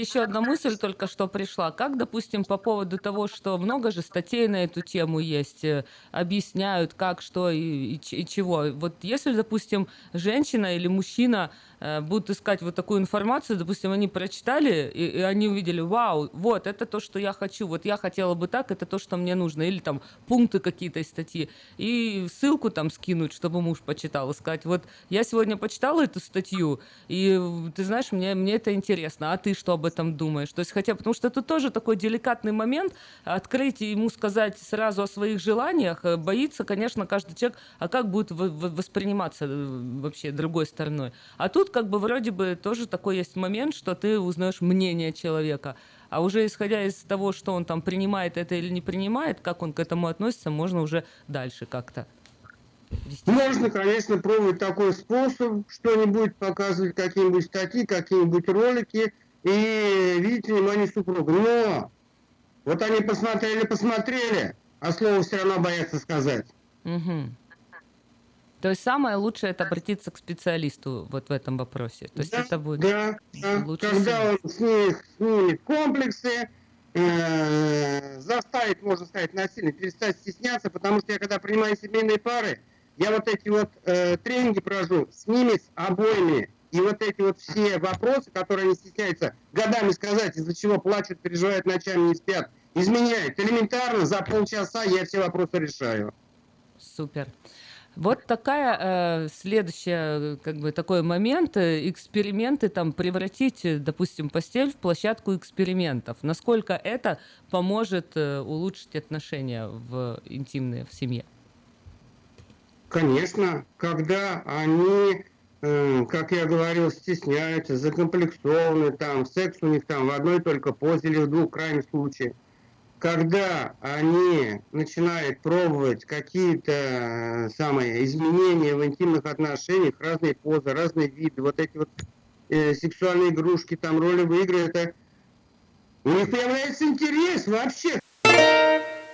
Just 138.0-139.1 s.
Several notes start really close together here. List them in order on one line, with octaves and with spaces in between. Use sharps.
A4 F4 A#4 D#4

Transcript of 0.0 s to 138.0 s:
еще одна мысль только что пришла. Как, допустим, по поводу того, что много же статей на эту тему есть, э, объясняют, как, что и, и, и чего. Вот если, допустим, женщина или мужчина будут искать вот такую информацию, допустим, они прочитали, и, и они увидели, вау, вот, это то, что я хочу, вот я хотела бы так, это то, что мне нужно, или там пункты какие-то из статьи, и ссылку там скинуть, чтобы муж почитал, и сказать, вот я сегодня почитала эту статью, и ты знаешь, мне, мне это интересно, а ты что об этом думаешь? То есть хотя, потому что это тоже такой деликатный момент, открыть и ему сказать сразу о своих желаниях, э, боится, конечно, каждый человек, а как будет восприниматься э, вообще другой стороной. А тут как бы вроде бы тоже такой есть момент, что ты узнаешь мнение человека. А уже исходя из того, что он там принимает это или не принимает, как он к этому относится, можно уже дальше как-то. Можно, конечно, пробовать такой способ, что-нибудь показывать, какие-нибудь статьи, какие-нибудь ролики– и видите внимание супруга. Но вот они посмотрели, посмотрели, а слово все равно боятся сказать. Угу. То есть самое лучшее это обратиться к специалисту вот в этом вопросе. То есть да, это будет да, да. Когда он снимет, снимет комплексы, э, заставит, можно сказать, насильно перестать стесняться, потому что я когда принимаю семейные пары, я вот эти вот э, тренинги провожу с ними, с обоими. И вот эти вот все вопросы, которые они стесняются годами сказать, из-за чего плачут, переживают, ночами не спят, изменяют. Элементарно за полчаса я все вопросы решаю. Супер. Вот такая э, следующая, как бы такой момент, э, эксперименты там превратить, э, допустим, постель в площадку экспериментов. Насколько это поможет э, улучшить отношения в интимные в семье? Конечно, когда они как я говорил, стесняются, закомплексованы, там, секс у них там в одной только позе или в двух крайних случаях. Когда они начинают пробовать какие-то э, самые изменения в интимных отношениях, разные позы, разные виды, вот эти вот э, сексуальные игрушки, там ролевые игры, это у них появляется интерес вообще